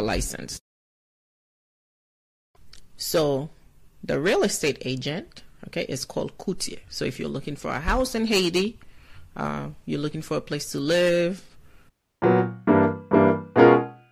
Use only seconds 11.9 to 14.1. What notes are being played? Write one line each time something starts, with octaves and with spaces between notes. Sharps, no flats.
A#2 F#3 B3
G2 E3 G3 A#3 D4
G2 E3 G3 A#3 D4
B2 G#3 C#4 F4 A#4